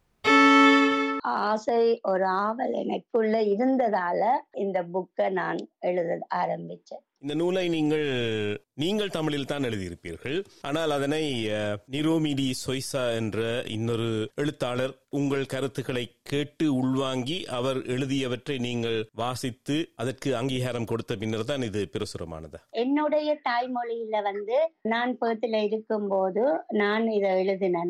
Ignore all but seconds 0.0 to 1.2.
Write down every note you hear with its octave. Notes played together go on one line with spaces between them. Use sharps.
C#4 A4